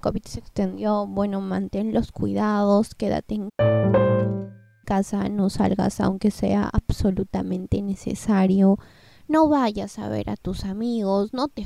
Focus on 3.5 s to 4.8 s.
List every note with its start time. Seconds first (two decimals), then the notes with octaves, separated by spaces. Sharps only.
3.59 A2 D5
3.83 G3
3.94 C5
4.05 A2